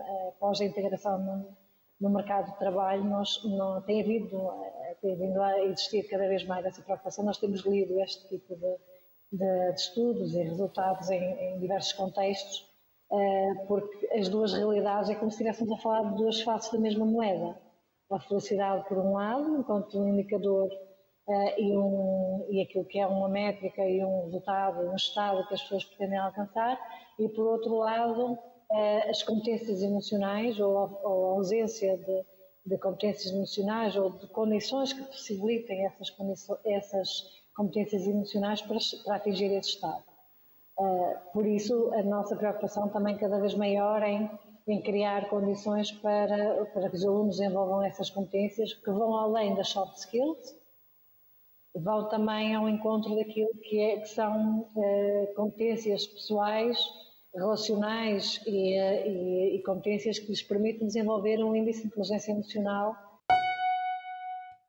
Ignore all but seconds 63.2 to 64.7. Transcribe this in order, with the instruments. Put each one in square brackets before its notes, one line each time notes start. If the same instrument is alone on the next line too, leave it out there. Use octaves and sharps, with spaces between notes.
[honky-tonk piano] F#5